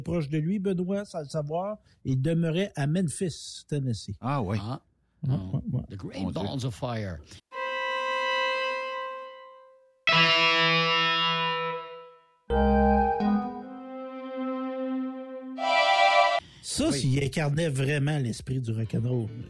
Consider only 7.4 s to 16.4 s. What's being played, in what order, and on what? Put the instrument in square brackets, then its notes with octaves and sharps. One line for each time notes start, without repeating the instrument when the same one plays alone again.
[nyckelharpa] C5 B5
[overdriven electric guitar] B4 E5
[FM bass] C2 [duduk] G#3 [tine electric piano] A#4 [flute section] G5 G#5 G6
[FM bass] G#3 [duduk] B3 [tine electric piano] F#5
[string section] C4
D5 E5 F5 G5 B5 D6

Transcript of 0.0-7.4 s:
proche de lui, Benoît, sans le savoir. Il demeurait à Memphis, Tennessee. Ah ouais. Ah, ouais, ouais. The Great. Balls of Fire.